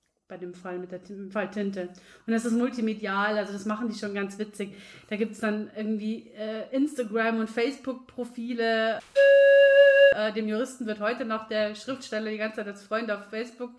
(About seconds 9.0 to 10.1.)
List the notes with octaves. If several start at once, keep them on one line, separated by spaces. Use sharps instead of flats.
C#5